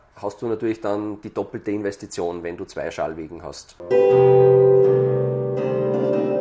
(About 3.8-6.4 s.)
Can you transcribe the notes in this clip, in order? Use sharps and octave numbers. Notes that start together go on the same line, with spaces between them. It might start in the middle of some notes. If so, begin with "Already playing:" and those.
Already playing: F2 F3
G4 B4
F2 C3 F3
D2 C3 D#3 G3
D2 C3 D#3 G3 G#4 C5
D4 F4
C4 D#4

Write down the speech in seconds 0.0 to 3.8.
hast du natürlich dann die doppelte Investition, wenn du zwei Schallwegen hast.